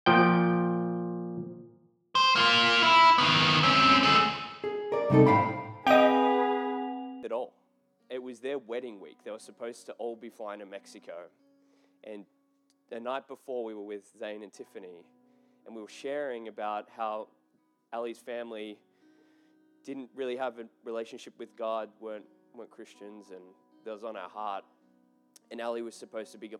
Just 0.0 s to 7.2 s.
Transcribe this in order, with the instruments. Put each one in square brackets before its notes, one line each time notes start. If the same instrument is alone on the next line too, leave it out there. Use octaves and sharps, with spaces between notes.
[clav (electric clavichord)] A#2 F3 G5
[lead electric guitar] C5
A#3 F4
E4
D#3 B3
C4 C#4
A3 G#4
[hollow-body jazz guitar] G#4
A#4 D5
C3 G3 D#4 A4
A2 C5 F5 G5 B5
[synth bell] C4 F#5 F7 [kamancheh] G#4 B4 [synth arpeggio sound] D#5 G5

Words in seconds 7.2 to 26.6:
at all. It was their wedding week. They were supposed to all be flying to Mexico. And the night before, we were with Zane and Tiffany, and we were sharing about how Ali's family didn't really have a relationship with God, weren't, weren't Christians, and that was on our heart. And Ali was supposed to be